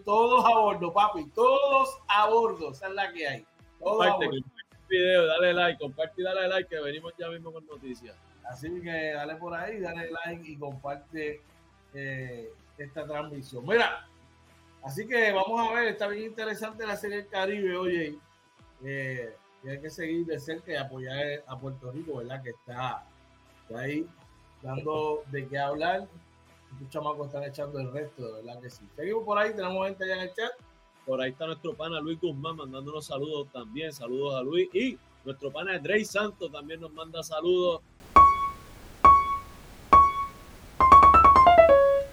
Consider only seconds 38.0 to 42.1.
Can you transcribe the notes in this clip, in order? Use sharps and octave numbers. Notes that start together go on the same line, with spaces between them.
C#6
C#6
C#6
C6
C#6
C#6
E6
C#6
C6
F5
E5
C#5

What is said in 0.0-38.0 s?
Todos a bordo, papi. Todos a bordo. Esa es la que hay. Todos comparte, a bordo. el video, dale like. Comparte y dale like, que venimos ya mismo con noticias. Así que dale por ahí, dale like y comparte eh, esta transmisión. Mira, Así que vamos a ver, está bien interesante la Serie del Caribe, oye. Eh, hay que seguir de cerca y apoyar a Puerto Rico, ¿verdad? Que está, ahí dando de qué hablar. Muchos chamacos están echando el resto, verdad que sí. Seguimos por ahí, tenemos gente allá en el chat. por ahí está nuestro pana Luis Guzmán mandándonos saludos también. Saludos a Luis. Y nuestro pana Edrey Santos también nos manda saludos.